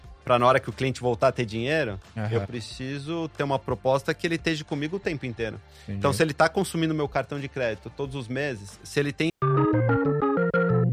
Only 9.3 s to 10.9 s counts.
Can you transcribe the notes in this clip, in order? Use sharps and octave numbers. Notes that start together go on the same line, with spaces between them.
C#3 G4
D#4 G#4
A#2 C5
C#4 A#4
D3 A4
C#4 G#4
F3 A#4
F3 A#4
B2 A4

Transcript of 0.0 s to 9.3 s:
para na hora que o cliente voltar a ter dinheiro, Aham. eu preciso ter uma proposta que ele esteja comigo o tempo inteiro. Entendi. Então, se ele está consumindo meu cartão de crédito todos os meses, se ele tem